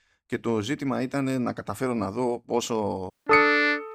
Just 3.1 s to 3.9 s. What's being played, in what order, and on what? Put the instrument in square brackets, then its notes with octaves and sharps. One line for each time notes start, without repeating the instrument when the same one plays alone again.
[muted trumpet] D4 [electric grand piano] A4 D#6 C#7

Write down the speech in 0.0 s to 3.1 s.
και το ζήτημα ήταν να καταφέρω να δω όσο,